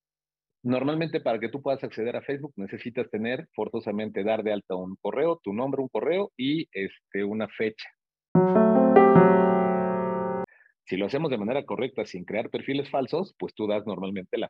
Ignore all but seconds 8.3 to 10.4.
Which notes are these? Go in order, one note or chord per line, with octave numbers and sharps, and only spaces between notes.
F#3
A3
C4
G4
F#3